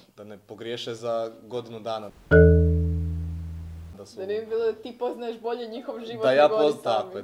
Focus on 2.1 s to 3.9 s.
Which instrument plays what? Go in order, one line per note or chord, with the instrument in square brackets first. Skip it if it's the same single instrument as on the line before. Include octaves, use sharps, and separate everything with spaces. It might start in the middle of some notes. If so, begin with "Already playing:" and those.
[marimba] E2 E3 A4 D#5 F#6